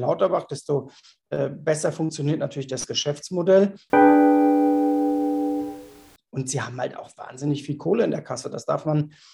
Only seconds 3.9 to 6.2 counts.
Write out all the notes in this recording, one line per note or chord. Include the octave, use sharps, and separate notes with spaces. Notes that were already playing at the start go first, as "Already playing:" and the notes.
D4 G#4 B4 G5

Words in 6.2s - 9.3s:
Und sie haben halt auch wahnsinnig viel Kohle in der Kasse. Das darf man